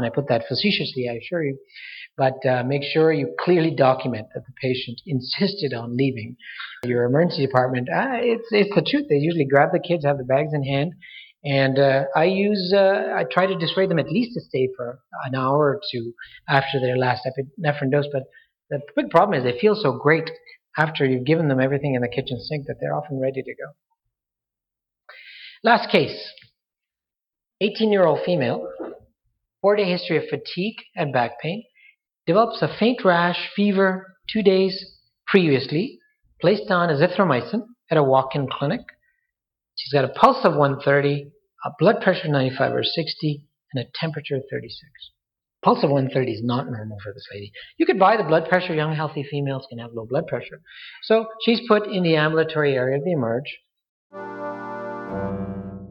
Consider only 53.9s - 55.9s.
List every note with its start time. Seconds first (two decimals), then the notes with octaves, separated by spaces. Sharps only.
54.13 A#2 G3 D4
55.06 B1 G2